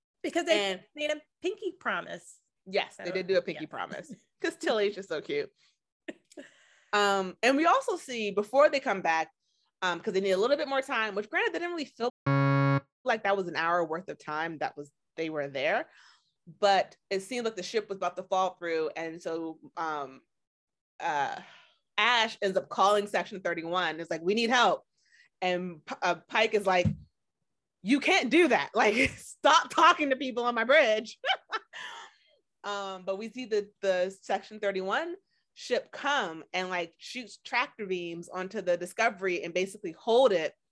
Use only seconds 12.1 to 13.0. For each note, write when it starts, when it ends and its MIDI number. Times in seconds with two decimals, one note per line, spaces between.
12.26 12.77 49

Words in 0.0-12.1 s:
because they and, made a pinky promise. Yes, they did do a pinky yeah. promise because Tilly's just so cute. Um, and we also see before they come back, um, because they need a little bit more time, which granted they didn't really feel